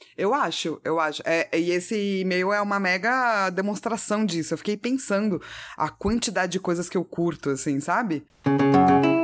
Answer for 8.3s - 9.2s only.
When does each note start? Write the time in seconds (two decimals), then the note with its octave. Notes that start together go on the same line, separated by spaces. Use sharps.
8.46 C#3
8.59 C#3
8.74 F#2
8.88 C#3
9.03 E4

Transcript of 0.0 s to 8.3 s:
Eu acho, eu acho. É, e esse e-mail é uma mega demonstração disso. Eu fiquei pensando a quantidade de coisas que eu curto, assim, sabe?